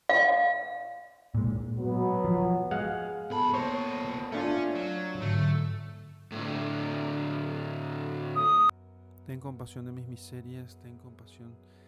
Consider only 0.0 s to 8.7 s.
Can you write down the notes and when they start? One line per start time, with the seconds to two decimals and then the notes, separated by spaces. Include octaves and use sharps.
0.09 F5
1.35 A#2 G#3
1.79 B2 F#3 B3
2.25 F3
2.71 G#3 F5 F#5
3.30 B1 B3 A4 A5 B5
3.54 A#2 C5 C#5 D#5
4.32 A3 C#4 D4 F4
4.75 F#3
5.22 G#2 D3 F#3 A3
6.32 A2 D3
8.36 D#6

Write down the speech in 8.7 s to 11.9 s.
Ten compasión de mis miserias, ten compasión